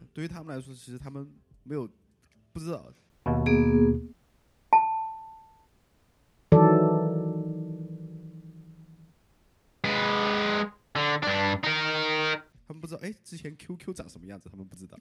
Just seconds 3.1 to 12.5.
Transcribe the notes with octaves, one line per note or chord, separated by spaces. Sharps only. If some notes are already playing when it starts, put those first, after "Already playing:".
D#2 B2
A#3 B3 G#4
A5
D#3 E3 F#3 A4 D5
G#3 B4
D3
G2 D4
D#4 A#4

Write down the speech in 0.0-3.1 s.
嗯对于他们来说，其实他们没有不知道，